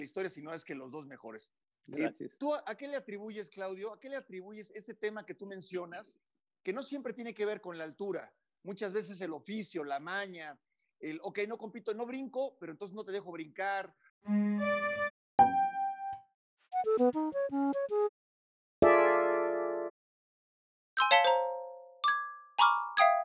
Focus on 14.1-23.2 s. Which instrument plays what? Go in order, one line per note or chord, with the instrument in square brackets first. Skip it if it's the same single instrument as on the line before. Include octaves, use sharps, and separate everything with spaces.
[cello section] G#3
D5
[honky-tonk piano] G5
[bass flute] F#5
A4
B3
D#4
C#5
C#4
C#5
G#4
[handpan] F4 G#4 A4 D5 E5
[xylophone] G#5 C6 E6 G6
C#5 F5 A5 B6 C#7 G7
C5 A#5
D6 G#6
G#5 A#5 B5 C#6 D6 F6
E5 F5 G5 D#6 G#6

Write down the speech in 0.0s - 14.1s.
la historia, si no es que los dos mejores. Eh, ¿Tú a, qué le atribuyes, Claudio? ¿A qué le atribuyes ese tema que tú mencionas, que no siempre tiene que ver con la altura? Muchas veces el oficio, la maña, el, ok, no compito, no brinco, pero entonces no te dejo brincar